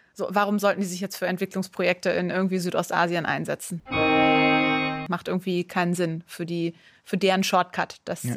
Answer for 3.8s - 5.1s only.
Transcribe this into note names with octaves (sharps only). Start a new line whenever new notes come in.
D#3 C4 C#6 D#6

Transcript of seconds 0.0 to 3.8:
So, warum sollten die sich jetzt für Entwicklungsprojekte in irgendwie Südostasien einsetzen?